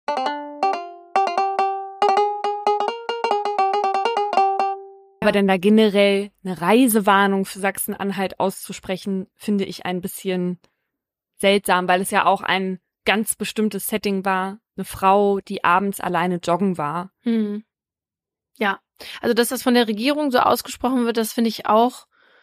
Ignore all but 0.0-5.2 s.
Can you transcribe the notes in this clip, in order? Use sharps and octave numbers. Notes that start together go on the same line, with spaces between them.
D4
C4
D4
G4
F4
G4
F4
G4
G4
G#4
G4
G#4
G#4
G#4
G#4
A#4
A#4
A#4
G#4
G#4
G4
G#4
G4
G4
A#4
G#4
F4
G4
G4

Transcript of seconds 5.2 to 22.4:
Aber dann da generell eine Reisewarnung für Sachsen-Anhalt auszusprechen, finde ich ein bisschen seltsam, weil es ja auch ein ganz bestimmtes Setting war. Eine Frau, die abends alleine joggen war. Hm. Ja, also dass das von der Regierung so ausgesprochen wird, das finde ich auch